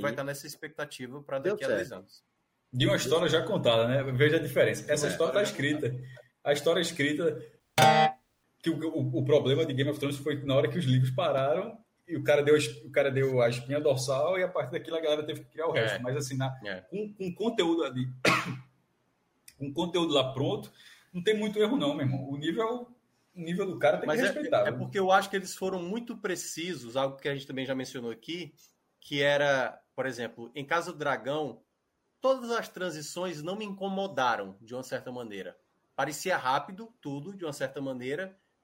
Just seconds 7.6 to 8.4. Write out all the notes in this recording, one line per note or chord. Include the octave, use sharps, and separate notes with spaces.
D#3 A3